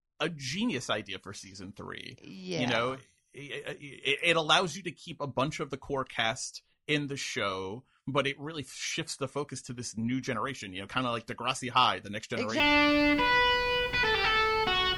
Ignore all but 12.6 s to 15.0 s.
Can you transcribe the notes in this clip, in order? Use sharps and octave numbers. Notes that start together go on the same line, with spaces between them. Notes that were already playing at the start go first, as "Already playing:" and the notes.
Already playing: D4
B4
B4
A4
G4
A4
F#4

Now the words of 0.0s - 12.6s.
a genius idea for season three. Yeah. You know, it, it, it allows you to keep a bunch of the core cast in the show, but it really shifts the focus to this new generation, you know, kind of like Degrassi High, the next generation.